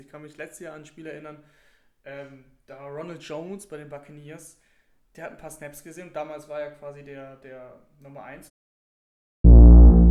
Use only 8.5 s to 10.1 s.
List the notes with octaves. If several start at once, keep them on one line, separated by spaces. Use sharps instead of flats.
A#1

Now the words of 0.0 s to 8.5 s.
Ich kann mich letztes Jahr an ein Spiel erinnern, ähm, da Ronald Jones bei den Buccaneers, der hat ein paar Snaps gesehen und damals war er quasi der, der Nummer 1